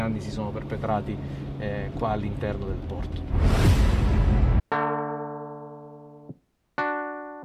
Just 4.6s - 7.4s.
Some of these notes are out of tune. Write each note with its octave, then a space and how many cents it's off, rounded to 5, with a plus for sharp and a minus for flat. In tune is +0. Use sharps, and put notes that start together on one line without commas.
D3 +0 A3 +40 A#4 -45
D4 +0 F#4 +0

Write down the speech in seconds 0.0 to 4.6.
anni si sono perpetrati eh, qua all'interno del porto.